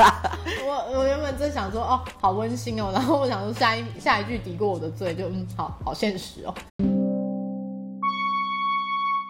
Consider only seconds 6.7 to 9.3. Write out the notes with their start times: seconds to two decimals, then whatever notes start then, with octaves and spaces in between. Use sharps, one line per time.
6.79 G3 C4
8.03 C#6